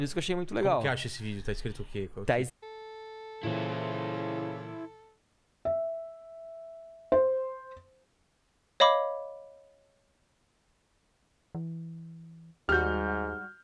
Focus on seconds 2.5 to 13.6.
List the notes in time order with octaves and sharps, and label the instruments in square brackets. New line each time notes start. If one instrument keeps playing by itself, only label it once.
[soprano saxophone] A4
[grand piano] A#2 E3 [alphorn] C#3 [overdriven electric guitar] E4 C5
[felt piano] E5
C5
[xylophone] C#5 D#5 F5 B5 D6
[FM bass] E3
[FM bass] D#2 [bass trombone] G#2 [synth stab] G3 F#4 [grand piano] F6 G6